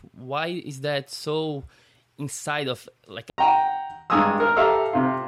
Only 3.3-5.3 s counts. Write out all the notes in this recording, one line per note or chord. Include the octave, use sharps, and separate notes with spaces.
F#5 G5 A#5
G2 G#3 G#5 A#5 D#6 E6
A#4
G4 A4 E5 F5 A#5 E6
C3 F4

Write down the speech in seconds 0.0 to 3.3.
Why is that so inside of like